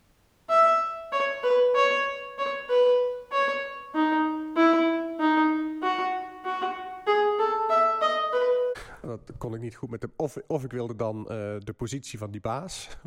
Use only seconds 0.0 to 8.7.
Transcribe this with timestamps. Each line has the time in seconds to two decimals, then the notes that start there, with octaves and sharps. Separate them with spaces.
0.50 E5
1.12 C#5
1.43 B4
1.75 C#5
2.38 C#5
2.69 B4
3.32 C#5
3.95 D#4
4.57 E4
5.20 D#4
5.83 F#4
6.45 F#4
7.07 G#4
7.39 A4
7.70 E5
8.01 D#5
8.33 B4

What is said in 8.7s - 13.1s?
dat kon ik niet goed met de... Of, of ik wilde dan de positie van die baas...